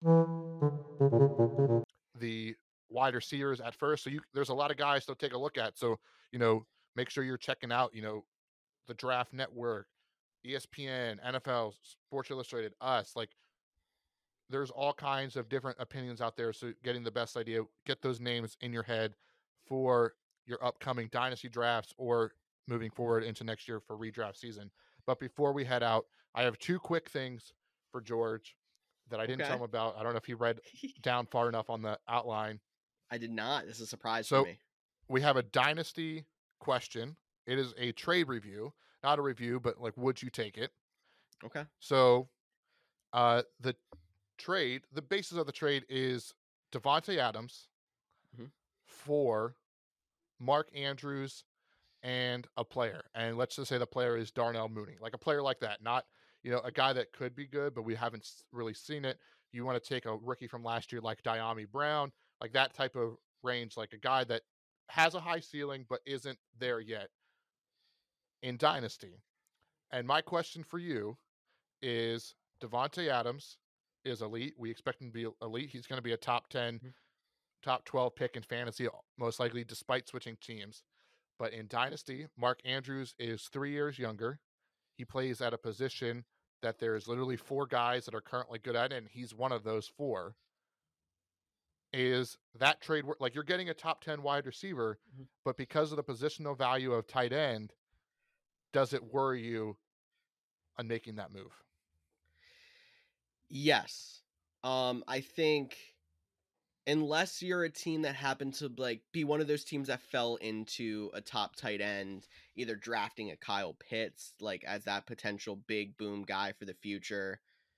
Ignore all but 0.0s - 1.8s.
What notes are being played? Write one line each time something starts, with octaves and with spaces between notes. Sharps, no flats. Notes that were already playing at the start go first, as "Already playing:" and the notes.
E3
D3
C#3
A#2
C#3
A#2
C#3
A#2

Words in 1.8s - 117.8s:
the wide receivers at first. So you there's a lot of guys to take a look at. So, you know, make sure you're checking out, you know, the Draft Network, ESPN, NFL, Sports Illustrated, us. Like, there's all kinds of different opinions out there. So, getting the best idea, get those names in your head for your upcoming dynasty drafts or moving forward into next year for redraft season. But before we head out, I have two quick things for George that I didn't okay. tell him about. I don't know if he read down far enough on the outline. I did not. This is a surprise so, for me. We have a dynasty question it is a trade review, not a review, but like, would you take it? Okay. So, uh, the trade, the basis of the trade is Davante Adams mm-hmm. for Mark Andrews and a player. And let's just say the player is Darnell Mooney, like a player like that, not you know a guy that could be good, but we haven't really seen it. You want to take a rookie from last year like Dyami Brown, like that type of range, like a guy that has a high ceiling but isn't there yet in Dynasty. And my question for you is Davante Adams is elite. We expect him to be elite. He's going to be a top 10, mm-hmm. top 12 pick in fantasy, most likely, despite switching teams. But in Dynasty, Mark Andrews is three years younger. He plays at a position that there's literally four guys that are currently good at and he's one of those four. Is that trade like you're getting a top 10 wide receiver, mm-hmm. but because of the positional value of tight end, does it worry you on making that move? Yes. Um, I think unless you're a team that happened to like be one of those teams that fell into a top tight end, either drafting a Kyle Pitts like as that potential big boom guy for the future.